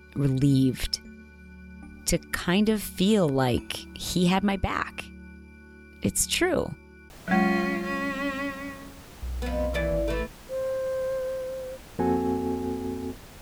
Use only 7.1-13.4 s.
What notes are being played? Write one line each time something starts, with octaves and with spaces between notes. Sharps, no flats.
F#3 G#3 C#4 F4
C#4
B1
F2 B3
D#2 E3 D5
G#1
E3 A3
C5
F2 A#3 C4 F#4 A4 G#5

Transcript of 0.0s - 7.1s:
relieved to kind of feel like he had my back. It's true.